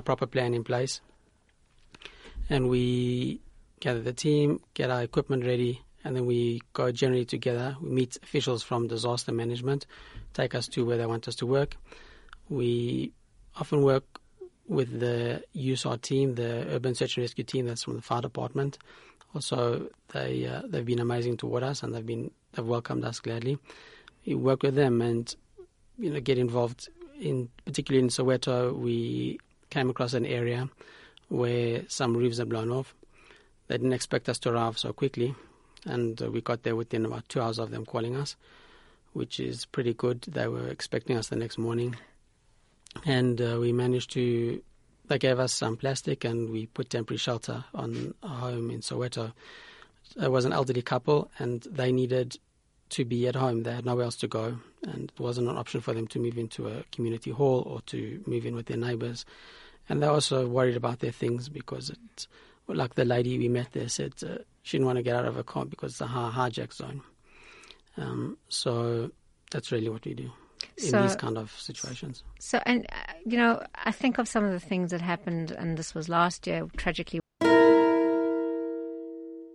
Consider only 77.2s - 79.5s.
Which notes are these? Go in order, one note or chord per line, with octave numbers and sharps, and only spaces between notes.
E4 A#4